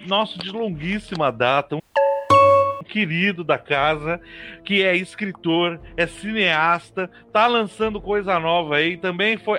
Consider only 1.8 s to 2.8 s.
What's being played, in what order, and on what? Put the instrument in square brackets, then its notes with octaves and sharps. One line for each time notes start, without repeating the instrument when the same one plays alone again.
[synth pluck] C#5 A5
[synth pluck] G2 E7 [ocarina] C#5 [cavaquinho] C#6